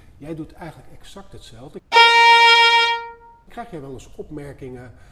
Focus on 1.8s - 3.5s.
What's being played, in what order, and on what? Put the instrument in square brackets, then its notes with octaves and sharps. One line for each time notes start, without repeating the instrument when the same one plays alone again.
[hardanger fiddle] A#4